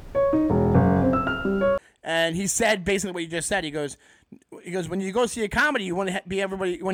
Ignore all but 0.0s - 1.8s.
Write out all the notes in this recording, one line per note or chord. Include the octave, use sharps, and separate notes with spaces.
C#5
D#4
E1
F#1
C4
E6
F6
G3
C#5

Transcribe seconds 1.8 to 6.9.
And he said basically what you just said. He goes, he goes, when you go see a comedy, you want to be everybody, you want